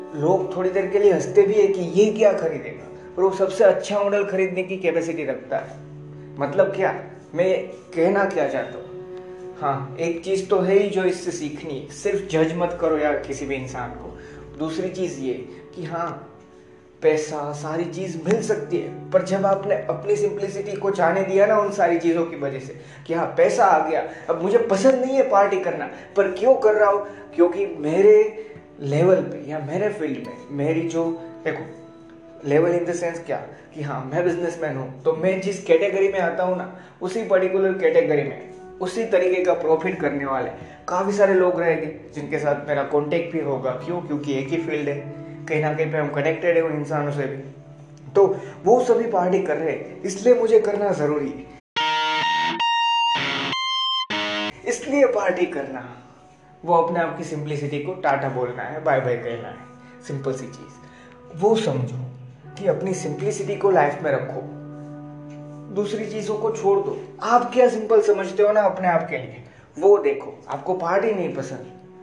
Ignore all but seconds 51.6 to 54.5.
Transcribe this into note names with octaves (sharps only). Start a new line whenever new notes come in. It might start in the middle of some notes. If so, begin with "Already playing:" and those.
D#4 A#4
E2 A#5
A#5
F2 C#3
C6
G#3 D#4